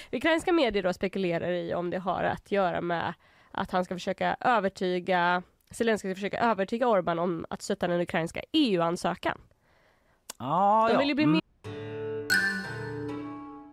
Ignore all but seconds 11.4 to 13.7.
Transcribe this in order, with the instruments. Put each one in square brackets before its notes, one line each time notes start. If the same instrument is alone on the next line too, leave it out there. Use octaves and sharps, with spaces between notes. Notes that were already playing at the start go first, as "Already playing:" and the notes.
[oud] A2 D3
[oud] G3 F4 [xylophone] F#6 G6 A6
[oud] E2 A#2 D3
C#4 E4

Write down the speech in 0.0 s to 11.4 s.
Ukrainska medier då spekulerar i om det har att göra med att han ska försöka övertyga Zelenskyj ska försöka övertyga Orbán om att stötta den ukrainska EU-ansökan. Ah, De vill ju bli Mm.